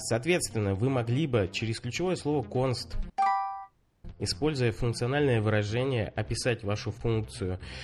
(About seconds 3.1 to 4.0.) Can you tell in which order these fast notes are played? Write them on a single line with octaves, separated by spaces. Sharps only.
G5 D6 B5